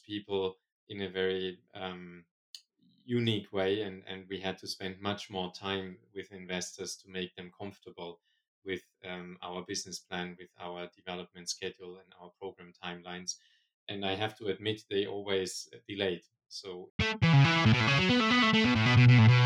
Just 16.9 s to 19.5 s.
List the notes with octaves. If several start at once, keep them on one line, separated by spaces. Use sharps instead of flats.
A3
E3
C#3
E3
A2
B2
A2
C#3
F#3
B3
A3
B3
A3
A3
B2
A2
B2
B2
B2
A2
B2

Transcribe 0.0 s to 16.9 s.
people in a very um, unique way, and, and we had to spend much more time with investors to make them comfortable with um, our business plan, with our development schedule, and our program timelines. And I have to admit, they always delayed. So